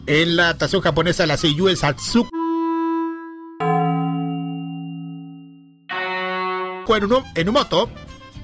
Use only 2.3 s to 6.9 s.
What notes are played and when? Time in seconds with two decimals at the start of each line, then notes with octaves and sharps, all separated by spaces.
2.33 E4
3.60 E3 C#4 F7
5.91 F#3 F#4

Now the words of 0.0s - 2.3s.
En la adaptación japonesa la seiyuu es